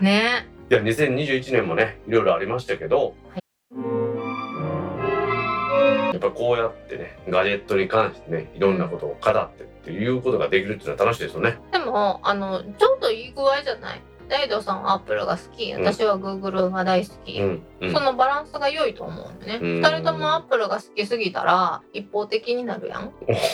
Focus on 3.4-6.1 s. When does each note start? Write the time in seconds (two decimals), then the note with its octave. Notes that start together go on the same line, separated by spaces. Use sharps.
3.76 A2 C3 A#3
4.16 C4 E4 D6
4.55 F#2 D3 D#3 F3 F#3
4.95 A#1 F4 G4 G#4 E5
5.26 C6 D6 E6
5.69 A2 C#4 C5 C#5 A#5 D#6